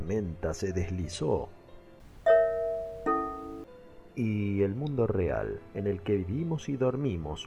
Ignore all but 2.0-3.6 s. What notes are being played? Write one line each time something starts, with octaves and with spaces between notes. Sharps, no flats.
A#4 C#5 E5
C#4 E4 A4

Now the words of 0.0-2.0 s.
Menta se deslizó,